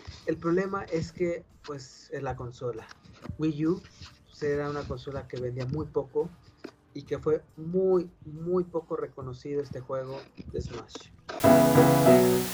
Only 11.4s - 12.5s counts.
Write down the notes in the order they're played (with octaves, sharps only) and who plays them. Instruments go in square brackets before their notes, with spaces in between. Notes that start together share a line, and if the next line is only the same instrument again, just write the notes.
[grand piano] C#2 C#3 E3 B3 E5
C#2 C#3 E3 B3
B2 F#3 B3 E5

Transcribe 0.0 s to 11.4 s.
El problema es que, pues, es la consola. Wii U pues, era una consola que vendía muy poco y que fue muy, muy poco reconocido este juego de Smash,